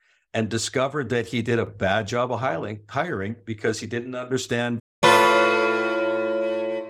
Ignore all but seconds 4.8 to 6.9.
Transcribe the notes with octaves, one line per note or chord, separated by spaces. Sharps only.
A2 F4 B4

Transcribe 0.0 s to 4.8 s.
and discovered that he did a bad job of hiring hiring because he didn't understand